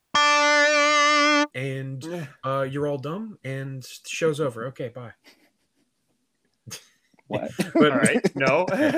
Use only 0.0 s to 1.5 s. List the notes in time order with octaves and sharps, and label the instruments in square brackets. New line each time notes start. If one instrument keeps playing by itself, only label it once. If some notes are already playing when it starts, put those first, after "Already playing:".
[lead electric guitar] D4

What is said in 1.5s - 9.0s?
and uh, you're all dumb, and the show's over. Okay, bye. what? But all right. No.